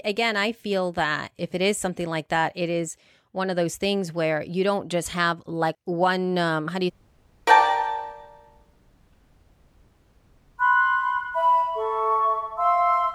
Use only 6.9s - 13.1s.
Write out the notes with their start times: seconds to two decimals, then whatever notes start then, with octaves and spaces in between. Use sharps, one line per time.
7.47 A#4 D5 G5 A5
10.59 B5 C6 F#6
11.35 E5 B5
11.75 A4 E5 C#6
12.58 E5 F5 C6 E6